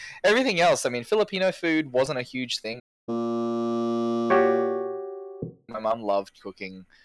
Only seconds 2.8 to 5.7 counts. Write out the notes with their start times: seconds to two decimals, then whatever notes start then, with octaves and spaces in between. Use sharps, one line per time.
3.09 A#2
4.30 F#4 G4 C#5